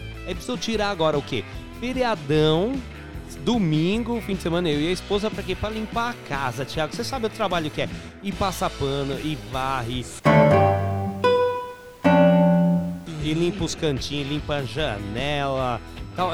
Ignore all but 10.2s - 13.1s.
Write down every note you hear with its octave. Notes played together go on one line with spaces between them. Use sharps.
D#2 D3 A3
G2 G4
B4
F2 C#4 D4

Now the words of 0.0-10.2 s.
Aí precisou tirar agora o quê? Feriadão, domingo, fim de semana, eu e a esposa pra quê? Pra limpar a casa, Thiago. Você sabe o trabalho que é? E passa pano, e varre,